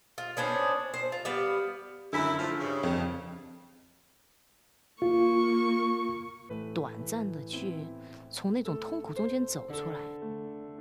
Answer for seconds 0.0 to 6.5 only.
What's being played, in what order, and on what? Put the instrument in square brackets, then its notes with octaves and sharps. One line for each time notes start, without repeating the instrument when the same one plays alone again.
[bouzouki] F4
B3 C#4 D4 C5
C5
F4
G3 B3 F5
[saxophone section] F#2 E4 [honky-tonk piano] D3
[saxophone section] A2 F3
G2 C#3
[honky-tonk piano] F2
[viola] A#3 C#6 [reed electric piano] F4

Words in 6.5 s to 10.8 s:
短暂的去从那种痛苦中间走出来。